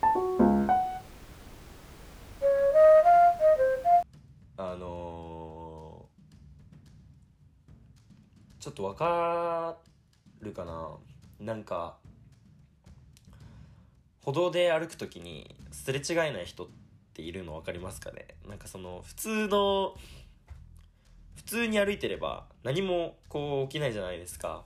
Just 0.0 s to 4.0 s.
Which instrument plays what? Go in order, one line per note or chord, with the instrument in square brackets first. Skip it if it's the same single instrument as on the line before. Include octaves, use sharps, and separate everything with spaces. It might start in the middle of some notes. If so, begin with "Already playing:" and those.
[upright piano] A5
F#4
C#2
F#5
[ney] C#5
D#5
F5
D#5
C5
F5